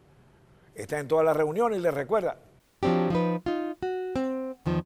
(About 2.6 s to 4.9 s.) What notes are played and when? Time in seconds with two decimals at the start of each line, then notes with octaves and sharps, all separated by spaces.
2.83 F3 F#3 C4 D4 G4
3.10 F3 D#4 B4
3.46 D#4 F4
3.83 F#4
4.16 C4
4.66 E2 D#3 F3